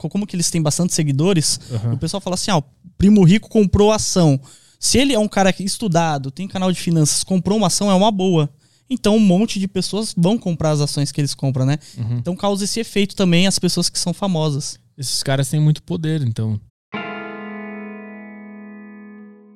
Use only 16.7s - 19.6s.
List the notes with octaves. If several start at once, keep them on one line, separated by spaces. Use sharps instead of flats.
G#3 B3 E4 A4 F5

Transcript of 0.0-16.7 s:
co- Como que eles têm bastante seguidores, Aham. o pessoal fala assim: ah, o primo rico comprou a ação. Se ele é um cara estudado, tem canal de finanças, comprou uma ação, é uma boa. Então um monte de pessoas vão comprar as ações que eles compram, né? Então causa esse efeito também as pessoas que são famosas. Esses caras têm muito poder, então.